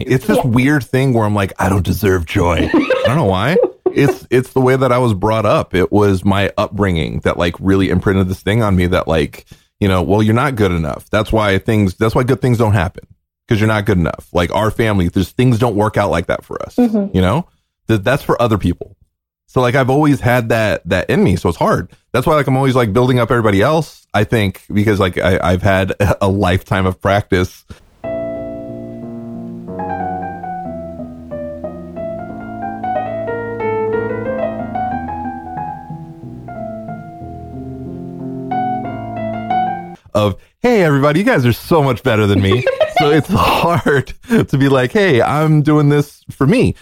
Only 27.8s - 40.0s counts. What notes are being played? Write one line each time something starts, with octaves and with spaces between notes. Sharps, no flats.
A#1 E5
A#1
A#2
A#2
F3
F#2
G#5
G5
F3 F#5
G5
F3
F#5
E2 E5
E2 D#5
E2 D5
F3 D#5
A1 E5
F5
A1
F5
A1 G5
F#5
A1 D#5
E5
A1 A#4
G#2 A4
A4
A1 A#4
B4
A1 C5
E5
D#5
E2 F5
F#5
E2 G5
G#5
E2 G5
F#5
E3 G#5
G5
E3
B1
F5
A2 E5
E3 F5
E1
C3
F3
C3
A2 F#5
A1 F5
A2 E5
F5
F3 F#5
G5